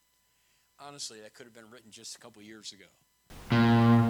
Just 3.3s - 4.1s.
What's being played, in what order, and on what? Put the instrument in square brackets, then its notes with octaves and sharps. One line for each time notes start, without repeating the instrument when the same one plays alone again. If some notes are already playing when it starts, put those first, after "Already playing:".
[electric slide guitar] A#2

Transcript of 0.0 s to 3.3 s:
Honestly, that could have been written just a couple years ago.